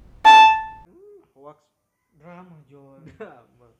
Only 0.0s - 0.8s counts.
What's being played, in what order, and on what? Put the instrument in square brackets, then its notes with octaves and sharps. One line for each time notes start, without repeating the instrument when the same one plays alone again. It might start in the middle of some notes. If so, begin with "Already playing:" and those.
[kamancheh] A5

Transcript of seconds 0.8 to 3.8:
Hmm, hoax. Drama John. Drama.